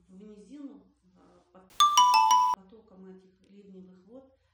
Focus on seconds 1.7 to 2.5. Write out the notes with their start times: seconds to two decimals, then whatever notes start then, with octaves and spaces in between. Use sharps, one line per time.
1.80 D6
1.97 B5
2.14 A5
2.31 B5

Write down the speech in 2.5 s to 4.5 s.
потоком этих ливневых вод